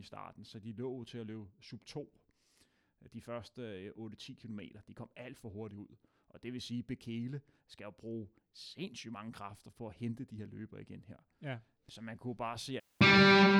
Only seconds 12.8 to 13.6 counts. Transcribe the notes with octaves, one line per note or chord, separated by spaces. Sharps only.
G3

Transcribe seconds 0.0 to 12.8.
starten, så de lå til at løbe sub 2 de første 8-10 øh, km. De kom alt for hurtigt ud. Og det vil sige, at Bekele skal jo bruge sindssygt mange kræfter for at hente de her løber igen her. Ja. Så man kunne bare se,